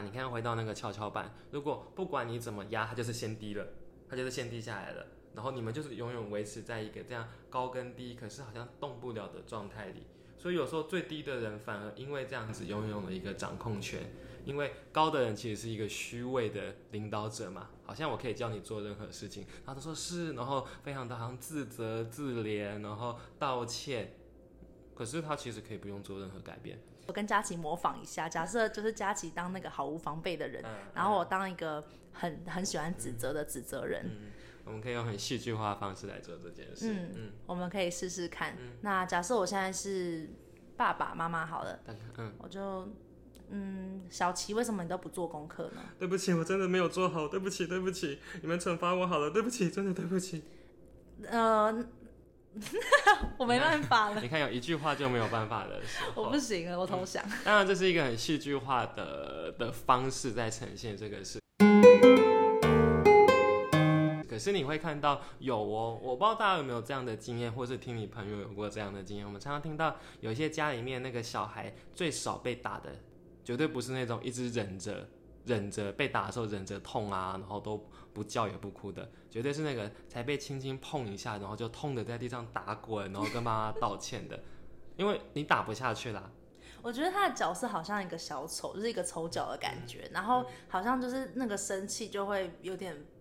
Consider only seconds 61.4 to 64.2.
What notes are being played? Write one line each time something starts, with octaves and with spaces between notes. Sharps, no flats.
G#3
B4
C4
A4
D#2
G#4
C5
D#3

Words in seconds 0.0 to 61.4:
你看，回到那个跷跷板，如果不管你怎么压，它就是先低了，它就是先低下来了，然后你们就是永远维持在一个这样高跟低，可是好像动不了的状态里。所以有时候最低的人反而因为这样子拥有了一个掌控权，因为高的人其实是一个虚伪的领导者嘛，好像我可以叫你做任何事情，然后他说是，然后非常的好像自责自怜，然后道歉，可是他其实可以不用做任何改变。我跟佳琪模仿一下，假设就是佳琪当那个毫无防备的人，嗯、然后我当一个很很喜欢指责的指责人。我们可以用很戏剧化的方式来做这件事。嗯嗯，嗯我们可以试试看。嗯、那假设我现在是爸爸妈妈好了，嗯，我就嗯，小琪，为什么你都不做功课呢？对不起，我真的没有做好。对不起，对不起，你们惩罚我好了。对不起，真的对不起。呃。我没办法了。你看，有一句话就没有办法的时候，我不行了，我投降。嗯、当然，这是一个很戏剧化的的方式在呈现这个事。